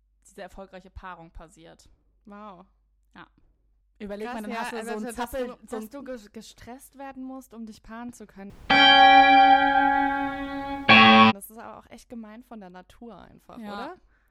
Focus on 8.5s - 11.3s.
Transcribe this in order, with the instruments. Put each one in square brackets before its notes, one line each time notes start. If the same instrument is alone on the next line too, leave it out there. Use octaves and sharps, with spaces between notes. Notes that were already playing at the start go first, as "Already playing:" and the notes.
[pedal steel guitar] C#4 [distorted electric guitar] G5
[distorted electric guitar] A2 [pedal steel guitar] C#5 G5 C#6